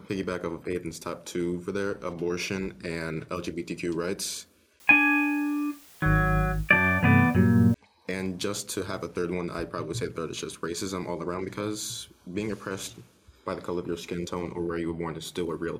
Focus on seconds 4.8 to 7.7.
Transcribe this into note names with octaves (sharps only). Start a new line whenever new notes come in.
D4 G#5
G#1 D#3 F#3
F#2 C#3 F#3 D5 A5
G2 C3 E3 A3 B3 D5
G2 A#2 F#3 G3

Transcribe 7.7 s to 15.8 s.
And just to have a third one, I'd probably say the third is just racism all around because being oppressed by the color of your skin tone or where you were born is still a real